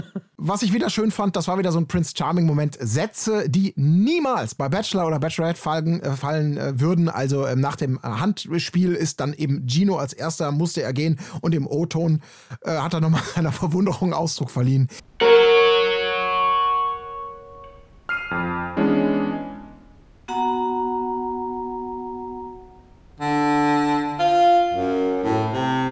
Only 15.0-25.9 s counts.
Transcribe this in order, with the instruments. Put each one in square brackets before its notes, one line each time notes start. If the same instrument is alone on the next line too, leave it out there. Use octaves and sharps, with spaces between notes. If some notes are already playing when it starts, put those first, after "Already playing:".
[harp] A#4 [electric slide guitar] C#5 F#5
[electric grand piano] F6 C7 D#7
F2
E3 G#3 B3 C#4 D4
[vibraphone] B3 F#4 F#5 A#5
[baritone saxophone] D3
F4
F#2
A2
C3